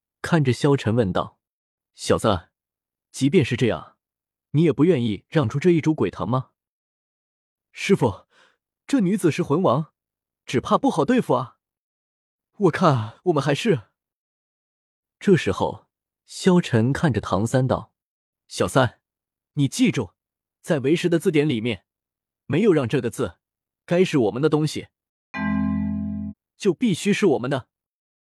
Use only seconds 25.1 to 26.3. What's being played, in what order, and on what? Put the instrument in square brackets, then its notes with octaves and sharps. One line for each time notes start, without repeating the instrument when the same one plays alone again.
[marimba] F2 E3 G#3 C4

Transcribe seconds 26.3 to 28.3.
就必须是我们的。